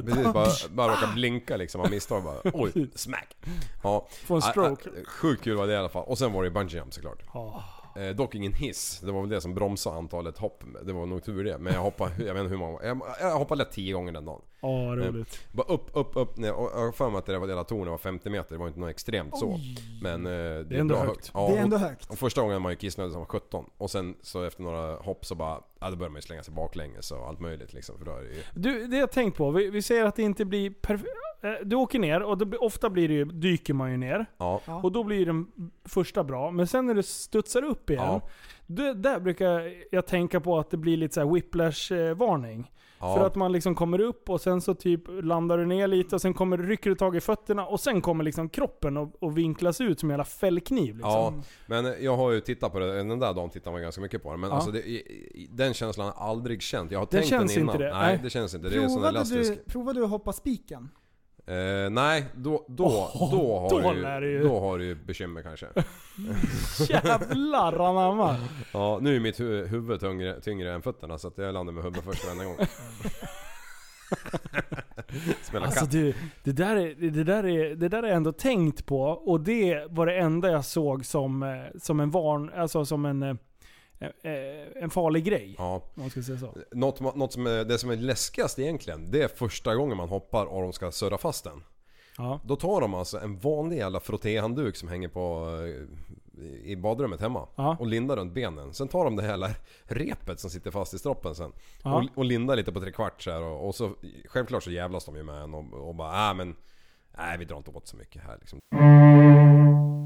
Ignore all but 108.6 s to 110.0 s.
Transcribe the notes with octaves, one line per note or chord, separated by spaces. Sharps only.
D3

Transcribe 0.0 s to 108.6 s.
Precis, bara, bara råka blinka liksom av misstag bara. Oj, smack! Ja. Få en stroke. Sjukt kul var det i alla fall. Och sen var det bungee jump såklart. Ja. Eh, dock ingen hiss. Det var väl det som bromsade antalet hopp. Det var nog tur det. Men jag hoppade, jag vet inte hur många. Jag, jag hoppade lätt 10 gånger den dagen. Ja, roligt. Bara upp, upp, upp ner. Och jag har för mig att det var hela tornet var 50 meter. Det var inte något extremt så. Men eh, det, är ändå bra högt. Ja, Det är ändå och- högt. Och första gången man gick kissnödig som var 17. Och sen så efter några hopp så bara... Ja då börjar man ju slänga sig baklänges och allt möjligt liksom. För då är det ju... Du, det jag tänkt på. Vi, vi säger att det inte blir perfekt. Du åker ner och det, ofta blir det ju, dyker man ju ner. Ja. Och då blir den första bra. Men sen när du studsar upp igen. Ja. Det, där brukar jag tänka på att det blir lite så här whiplash-varning. Ja. För att man liksom kommer upp och sen så typ landar du ner lite och sen kommer, rycker du tag i fötterna och sen kommer liksom kroppen och, och vinklas ut som en jävla fällkniv. Liksom. Ja, men jag har ju tittat på det. Den där dagen tittar man ganska mycket på det. Men Ja. alltså det, den känslan har jag aldrig känt. Jag har Den tänkt känns den innan. inte det, Nej, nej. det känns inte. Det är sån elastisk. du, provade du att hoppa spiken? Eh, nej, då, då, Åh, då, har då du, ju- då har du bekymmer kanske. Jävlar anamma. Ja, nu är mitt hu huvud tyngre, tyngre än fötterna så att jag landar med huvudet först varenda gång. Spela Alltså katt. du, det där, är, det, där är, det där är ändå tänkt på och det var det enda jag såg som, eh, som en varn, alltså som en, eh, en farlig grej. Ja. Man ska säga så. Något, något som är, det som är läskigast egentligen, det är första gången man hoppar och de ska surra fast den. Ja. Då tar de alltså en vanlig jävla frottéhandduk som hänger på eh, i badrummet hemma Ja. och lindar runt benen. Sen tar de det hela repet som sitter fast i stroppen sen Ja. och, och lindar lite på tre kvart så här och, och så självklart så jävlas de ju med en och, och bara äh, men Nej vi drar inte åt så mycket här liksom.